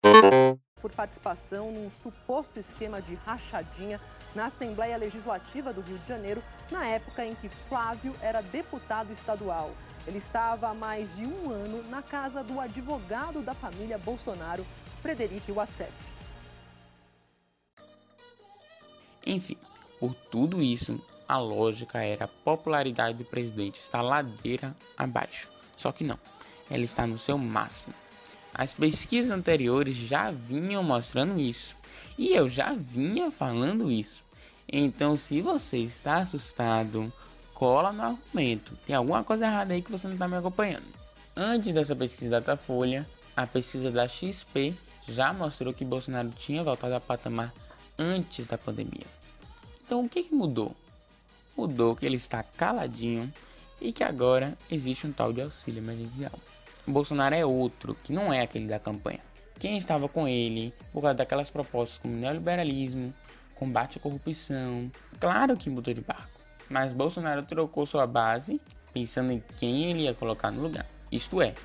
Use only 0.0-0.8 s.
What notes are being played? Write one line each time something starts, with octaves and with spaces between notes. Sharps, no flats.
G#2
A3
G2
C3